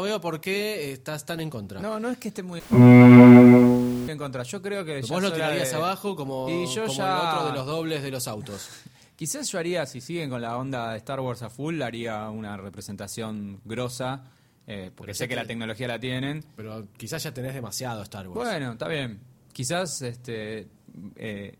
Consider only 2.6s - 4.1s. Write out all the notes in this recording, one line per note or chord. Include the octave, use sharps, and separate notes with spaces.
B2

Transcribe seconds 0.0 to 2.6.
veo por qué estás tan en contra. No, no es que esté muy